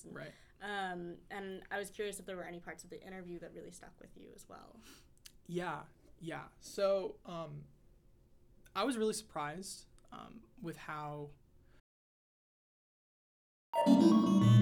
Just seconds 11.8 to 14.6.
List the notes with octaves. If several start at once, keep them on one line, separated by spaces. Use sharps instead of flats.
D5 E5 A#5
G3 A#3 C#4
A3 D#4 E4
C#6
G3
A#2 G#3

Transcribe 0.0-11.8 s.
And, right Um, and I was curious if there were any parts of the interview that really stuck with you as well. Yeah, yeah. So um, I was really surprised um, with how